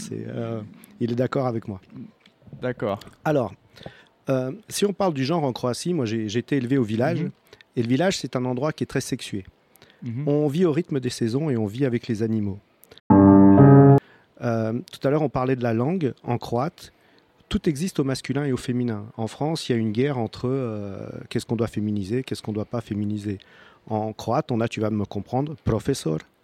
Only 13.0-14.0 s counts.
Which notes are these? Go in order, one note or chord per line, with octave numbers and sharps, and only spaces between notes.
G2
C#3